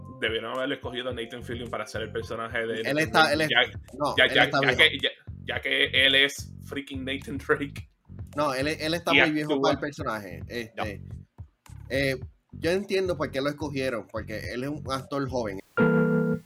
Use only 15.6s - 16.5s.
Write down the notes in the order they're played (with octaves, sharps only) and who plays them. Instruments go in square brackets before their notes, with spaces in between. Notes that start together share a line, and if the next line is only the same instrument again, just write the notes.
[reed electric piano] E3 G3 A#3 A4 B4 F6